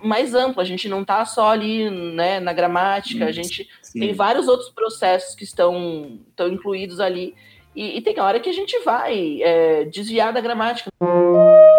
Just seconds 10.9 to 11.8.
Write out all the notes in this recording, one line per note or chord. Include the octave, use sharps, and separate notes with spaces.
F3
D#5